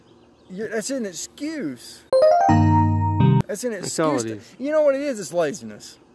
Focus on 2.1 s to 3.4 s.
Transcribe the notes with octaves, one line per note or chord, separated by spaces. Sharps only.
C5
D#5
F5
G5
G2 D#3 A#3 D#4 A#5
C3 D#3 G3